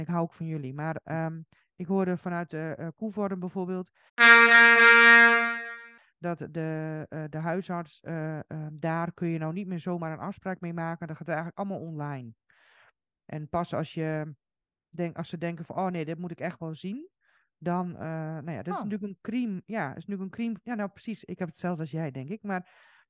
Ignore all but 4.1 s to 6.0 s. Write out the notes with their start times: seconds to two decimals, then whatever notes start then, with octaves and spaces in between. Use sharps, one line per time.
4.19 A#3
4.48 A#3
4.76 A#3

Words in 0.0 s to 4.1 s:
Ik hou ook van jullie. Maar ehm, ik hoorde vanuit de uh, Koevoorde bijvoorbeeld